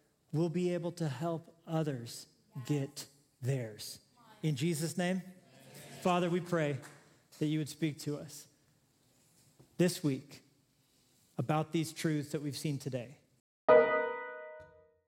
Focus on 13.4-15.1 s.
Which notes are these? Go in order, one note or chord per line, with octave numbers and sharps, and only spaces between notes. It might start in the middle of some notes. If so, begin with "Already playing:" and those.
A#4 B4 D#5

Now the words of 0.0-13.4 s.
we'll be able to help others get theirs. In Jesus' name, Father, we pray that you would speak to us this week about these truths that we've seen today.